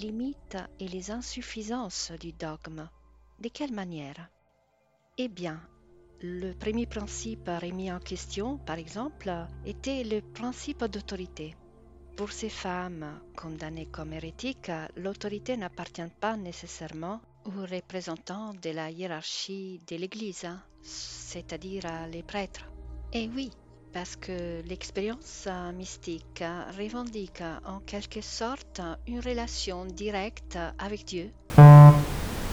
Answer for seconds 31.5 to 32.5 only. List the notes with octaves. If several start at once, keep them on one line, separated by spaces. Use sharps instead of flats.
D3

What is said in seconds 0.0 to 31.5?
limites et les insuffisances du dogme. De quelle manière? Eh bien, le premier principe remis en question, par exemple, était le principe d'autorité. Pour ces femmes condamnées comme hérétiques, l'autorité n'appartient pas nécessairement aux représentants de la hiérarchie de l'Église, c'est-à-dire les prêtres. Et oui, parce que l'expérience mystique revendique en quelque sorte une relation directe avec Dieu